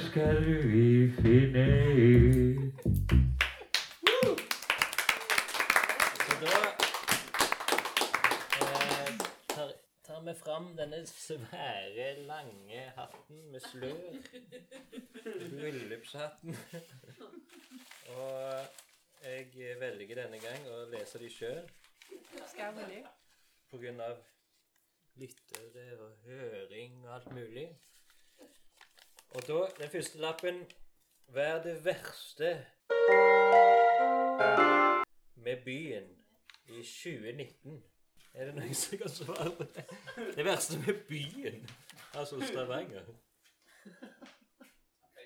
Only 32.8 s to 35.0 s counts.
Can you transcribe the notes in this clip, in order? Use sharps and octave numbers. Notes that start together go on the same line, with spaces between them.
A#4 C#5
G3 A#6 C7
F5 B6
C4
C3 G#3 A3 F5
D4 F4 G4 E6 C7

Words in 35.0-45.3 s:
med byen i 2019? Er det noen som kan svare på det? Det verste med byen? Altså Stavanger. Jeg